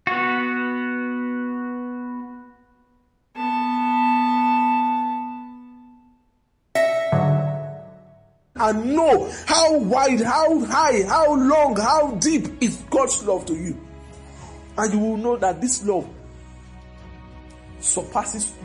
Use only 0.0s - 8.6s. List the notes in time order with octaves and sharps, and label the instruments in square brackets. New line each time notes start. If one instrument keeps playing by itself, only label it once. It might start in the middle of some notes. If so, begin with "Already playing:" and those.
[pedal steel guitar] B3 F#4
[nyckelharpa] B3 A5
[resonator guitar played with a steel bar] E5 [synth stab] A#6 C#7
[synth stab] G#2 D3 F#3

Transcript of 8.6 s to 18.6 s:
and know how wide, how high, how long, how deep is God's love to you. And you will know that this love surpasses